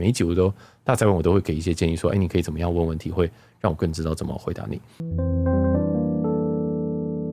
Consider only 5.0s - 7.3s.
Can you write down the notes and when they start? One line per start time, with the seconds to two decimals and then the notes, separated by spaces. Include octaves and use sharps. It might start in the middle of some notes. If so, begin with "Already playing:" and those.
Already playing: E3
5.11 F2
5.18 C4 C5
5.32 F2
5.46 C4 C5
5.53 G3
5.64 C5
5.74 E3 D4 D5
5.95 A#3
6.24 A4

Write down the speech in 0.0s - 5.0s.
每一集我都大家问我都会给一些建议，说哎，你可以怎么样问问题，会让我更知道怎么回答你。